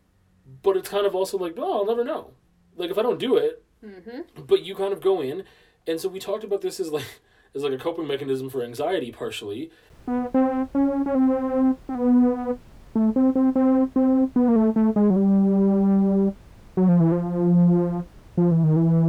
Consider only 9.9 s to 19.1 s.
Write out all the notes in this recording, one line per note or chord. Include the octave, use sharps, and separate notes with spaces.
B3
C4
C#4
C#4
C4
C4
B3
A3
C4
C4
C4
C4
B3
A#3
A3
A3
G#3
F#3
G3
F#3
F3
E3
F3
F3
E3
D#3
E3